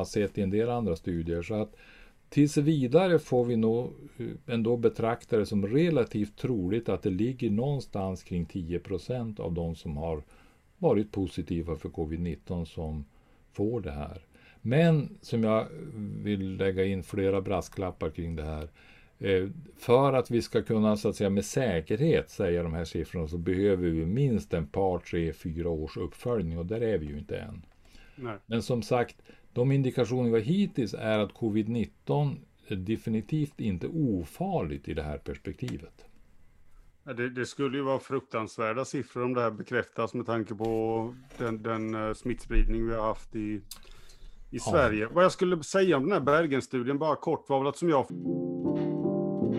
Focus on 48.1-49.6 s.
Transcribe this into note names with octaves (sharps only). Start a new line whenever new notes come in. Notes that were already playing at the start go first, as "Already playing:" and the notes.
Already playing: D3 F3 C4
D3 F3 C4
D#3 G3 D4 F4
D#3 G3 D4 F4
A#2 G#3 C4 F4 G#4